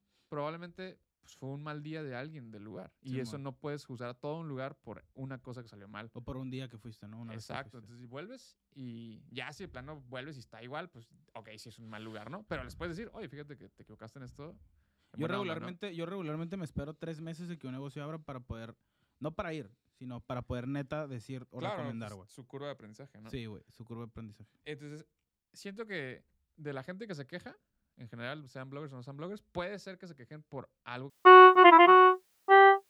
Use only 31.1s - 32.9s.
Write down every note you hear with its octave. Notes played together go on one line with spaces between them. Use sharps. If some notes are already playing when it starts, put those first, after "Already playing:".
F#4
F#4
F4
E4
F4
F#4
G4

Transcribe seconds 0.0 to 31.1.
probablemente pues, fue un mal día de alguien del lugar. Y eso no puedes juzgar a todo un lugar por una cosa que salió mal. O por un día que fuiste, ¿no? Una vez que Exacto, entonces si vuelves y ya si de plano vuelves y está igual, pues ok, si es un mal lugar, ¿no? Pero les puedes decir, oye, fíjate que te equivocaste en esto. Yo buena onda, ¿no?". regularmente, yo regularmente me espero tres meses de que un negocio abra para poder, no para ir, sino para poder neta decir o Claro, recomendar, pues, güey. su curva de aprendizaje, ¿no? Sí, güey, su curva de aprendizaje. Entonces, siento que de la gente que se queja, en general, sean bloggers o no sean bloggers, puede ser que se quejen por algo